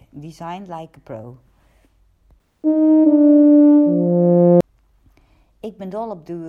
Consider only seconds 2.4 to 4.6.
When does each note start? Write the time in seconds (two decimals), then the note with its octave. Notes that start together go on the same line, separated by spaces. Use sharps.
2.65 D#4
3.06 D4
3.88 F3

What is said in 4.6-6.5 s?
Ik ben dol op